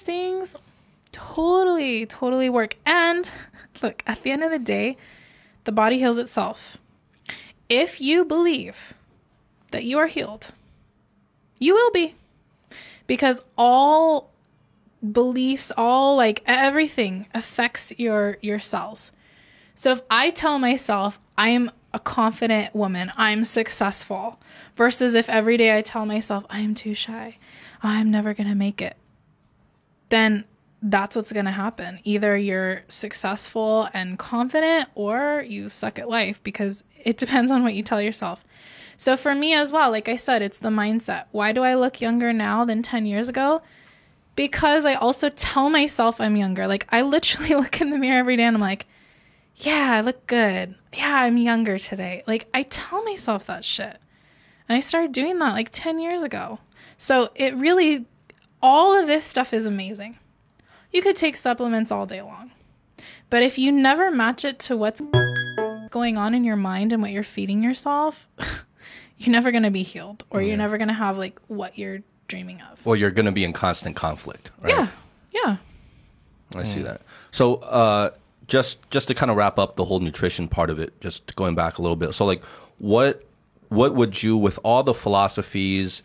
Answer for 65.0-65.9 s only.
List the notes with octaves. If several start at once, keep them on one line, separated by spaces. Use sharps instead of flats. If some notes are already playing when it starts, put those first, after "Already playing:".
Already playing: D4
B2 G#6
G#6
A3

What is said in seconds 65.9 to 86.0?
going on in your mind and what you're feeding yourself, you're never going to be healed or you're never going to have like what you're dreaming of. Or you're going to be in constant conflict, right? Yeah. Yeah. I see that. So, uh, just just to kind of wrap up the whole nutrition part of it, just going back a little bit. So, like, what what would you, with all the philosophies